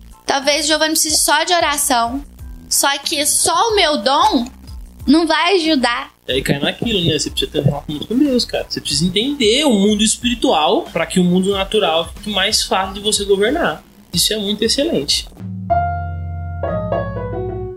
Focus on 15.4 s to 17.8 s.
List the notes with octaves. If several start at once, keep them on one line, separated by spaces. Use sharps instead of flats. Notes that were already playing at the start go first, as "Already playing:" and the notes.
Already playing: G#2 F#3 B3
F1 F2 D#3 F5
C#5
A#1 G#2 F3 D#5
C#5
B4
F#4
F#4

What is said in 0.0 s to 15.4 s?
Talvez Giovanni precise só de oração. Só que só o meu dom não vai ajudar. E aí cai naquilo, né? Você precisa ter um relacionamento com Deus, cara. Você precisa entender o mundo espiritual para que o mundo natural fique mais fácil de você governar. Isso é muito excelente.